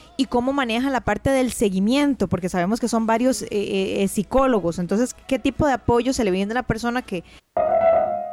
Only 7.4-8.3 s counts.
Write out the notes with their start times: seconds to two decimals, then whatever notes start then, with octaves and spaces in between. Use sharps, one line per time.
7.57 D#5 F5
7.68 E5 F#5
7.81 E5 F#5
7.93 D#5 F5